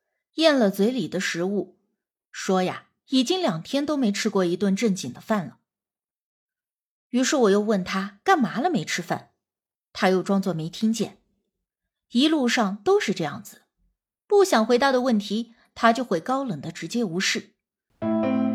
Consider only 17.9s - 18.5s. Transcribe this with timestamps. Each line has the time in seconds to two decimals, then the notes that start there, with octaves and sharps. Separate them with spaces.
18.02 A2 E4
18.23 A2 C4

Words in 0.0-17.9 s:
咽了嘴里的食物，说呀，已经两天都没吃过一顿正经的饭了。于是我又问他干嘛了没吃饭。他又装作没听见，一路上都是这样子，不想回答的问题，他就会高冷的直接无视。